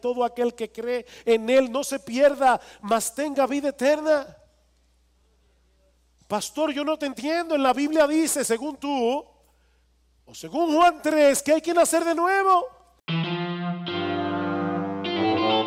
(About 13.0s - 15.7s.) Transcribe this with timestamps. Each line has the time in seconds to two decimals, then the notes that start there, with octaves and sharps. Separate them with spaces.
13.09 E3
13.24 F3
13.88 G2 F3
15.06 F4
15.16 A2 E4
15.28 G2
15.38 A2 F4
15.50 A4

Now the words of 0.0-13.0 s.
todo aquel que cree en Él no se pierda, mas tenga vida eterna. Pastor, yo no te entiendo. En la Biblia dice, según tú, o según Juan 3, que hay que nacer de nuevo.